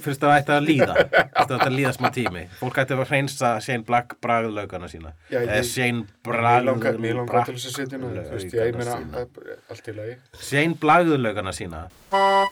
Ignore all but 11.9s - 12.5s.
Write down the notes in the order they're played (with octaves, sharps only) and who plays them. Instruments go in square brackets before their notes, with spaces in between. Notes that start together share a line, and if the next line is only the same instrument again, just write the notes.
[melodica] G3 B5